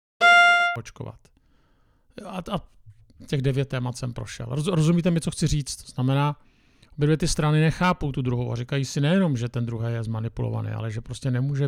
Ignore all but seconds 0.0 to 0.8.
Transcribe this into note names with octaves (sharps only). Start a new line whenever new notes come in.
F5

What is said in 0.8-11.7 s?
očkovat. A, a těch devět témat jsem prošel. Roz, rozumíte mi, co chci říct? To znamená, obě dvě ty strany nechápou tu druhou a říkají si nejenom, že ten druhý je zmanipulovaný, ale že prostě nemůže